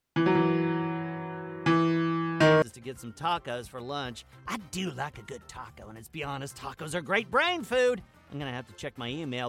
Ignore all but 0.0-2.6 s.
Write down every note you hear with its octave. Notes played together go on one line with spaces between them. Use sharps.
E3
F#3
E3
E3
D#3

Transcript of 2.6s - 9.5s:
us to get some tacos for lunch. I do like a good taco, and let's be honest, tacos are great brain food. I'm gonna have to check my email